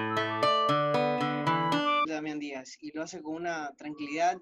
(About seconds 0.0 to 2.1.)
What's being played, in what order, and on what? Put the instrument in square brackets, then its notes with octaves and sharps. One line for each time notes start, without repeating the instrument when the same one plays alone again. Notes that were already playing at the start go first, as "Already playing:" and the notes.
Already playing: [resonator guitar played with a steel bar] A2
[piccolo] E6
[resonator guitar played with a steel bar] A3
[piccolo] D6
[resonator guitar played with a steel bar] D5
D3
B3
D3
[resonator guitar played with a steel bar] E3 [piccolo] B5
[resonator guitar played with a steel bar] D4
[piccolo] D6